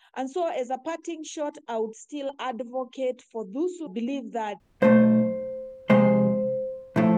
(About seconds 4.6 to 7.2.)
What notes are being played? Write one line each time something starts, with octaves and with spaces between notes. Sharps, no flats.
B1 B2 A3 C5
F2 C3 G#3 C5
A2 F3 A3